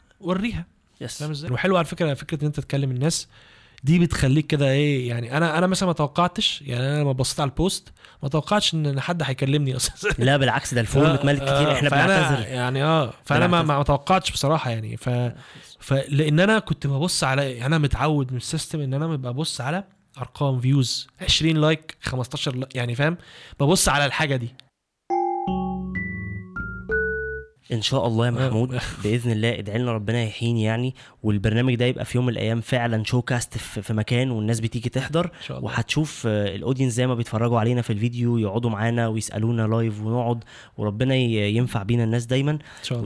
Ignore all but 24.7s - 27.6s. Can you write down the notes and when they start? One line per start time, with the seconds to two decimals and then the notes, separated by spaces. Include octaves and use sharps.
25.10 F4 G5 G#5
25.47 C#2 F#3
25.95 E2 G#2 B6
26.56 A1 E2 F6
26.89 C#2 A4 F#6